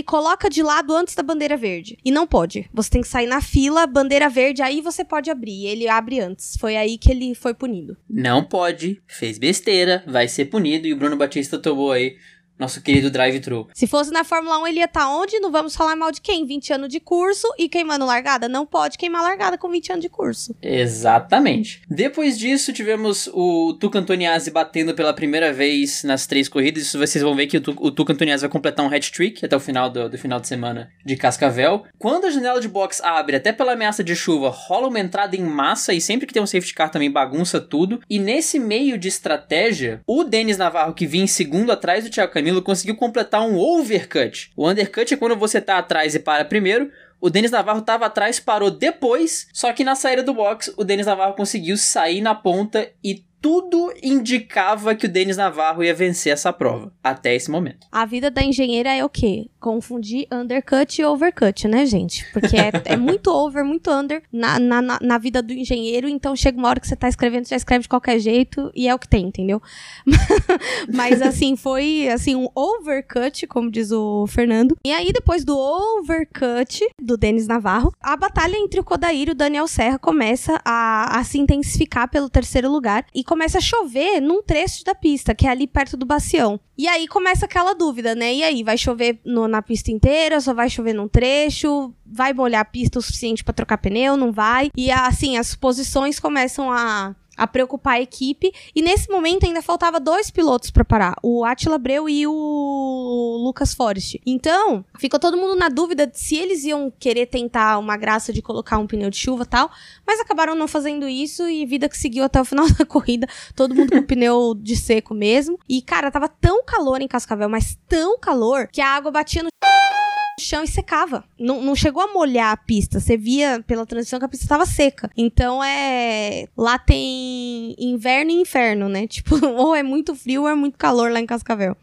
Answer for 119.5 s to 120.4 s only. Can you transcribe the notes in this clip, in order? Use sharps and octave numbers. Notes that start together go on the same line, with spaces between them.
G5
G#5